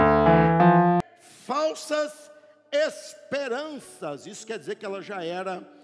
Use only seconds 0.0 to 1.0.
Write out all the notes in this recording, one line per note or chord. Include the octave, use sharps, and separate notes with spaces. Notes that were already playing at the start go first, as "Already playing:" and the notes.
Already playing: D2
E3
F3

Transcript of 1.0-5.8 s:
falsas esperanças. Isso quer dizer que ela já era